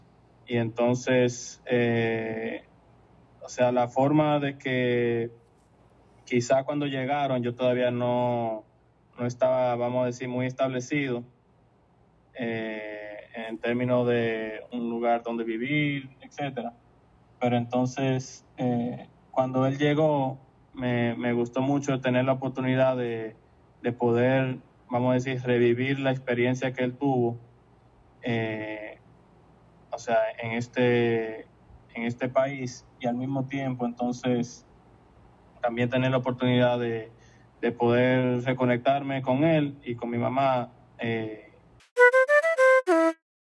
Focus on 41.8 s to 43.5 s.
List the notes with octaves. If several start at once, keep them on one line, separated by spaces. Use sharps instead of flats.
B4
C5
D5
E5
C5
F#4
E4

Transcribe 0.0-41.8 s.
Y entonces, eh, o sea, la forma de que quizá cuando llegaron yo todavía no, no estaba, vamos a decir, muy establecido eh, en términos de un lugar donde vivir, etcétera. Pero entonces, eh, cuando él llegó, me, me, gustó mucho tener la oportunidad de, de, poder, vamos a decir, revivir la experiencia que él tuvo, eh, o sea, en este, en este país y al mismo tiempo, entonces, también tener la oportunidad de, de poder reconectarme con él y con mi mamá eh,